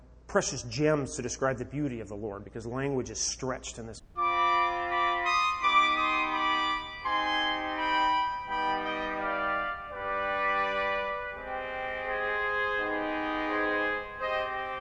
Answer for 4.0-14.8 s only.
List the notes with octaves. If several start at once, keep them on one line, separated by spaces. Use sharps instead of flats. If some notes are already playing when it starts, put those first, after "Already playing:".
C4 F4 B5 D6
B5 D6
C6 D#6
B3 D#4 G4 B5 D6
C6 D#6
B5 D6
C4 D#4 G4 G#5 C6
G5 B5
G3 B3 D#4 G4 G5 B5
D#5 G5
D5 F5
G3 D4 G4 B4 D5
G#3 C4 G4
G#4 C5
G#3 B3 D#4 G4
G#4 C5
C4 G4 C5 D#5